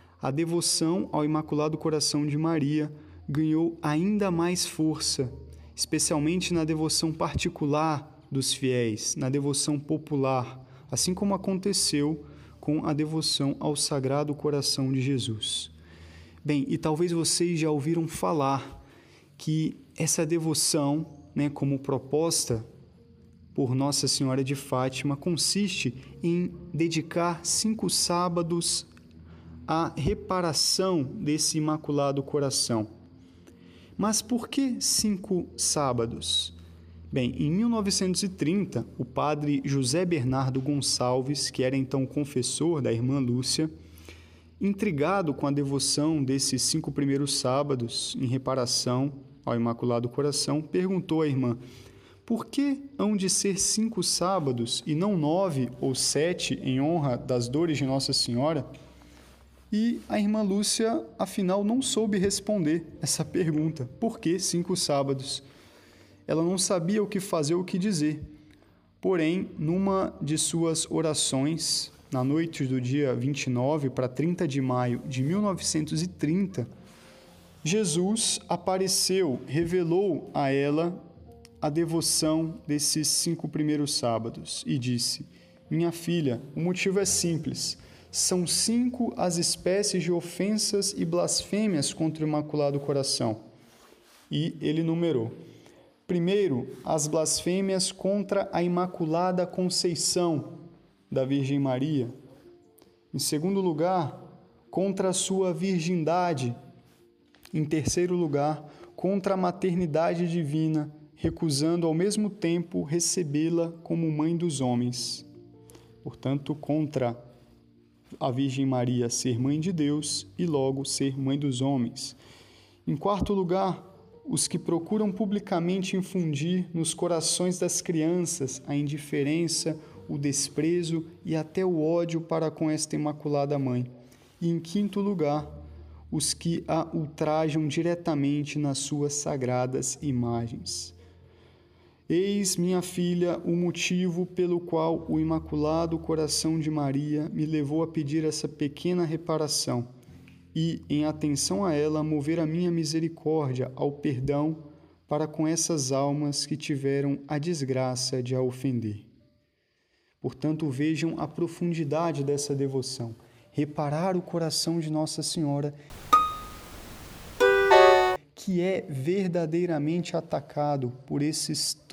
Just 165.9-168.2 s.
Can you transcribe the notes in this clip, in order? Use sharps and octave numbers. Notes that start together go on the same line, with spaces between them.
D#6
G4 B4
F#4 C#5 D#5 A5